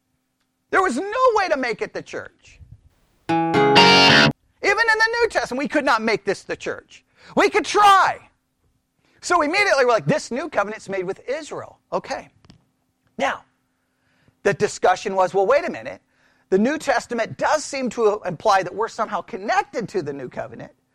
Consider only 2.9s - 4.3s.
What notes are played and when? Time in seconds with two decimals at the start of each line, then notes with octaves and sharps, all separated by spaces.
3.29 E3
3.54 C#3 G#3 G#4
3.77 F#2 A#3 A#4
4.09 D2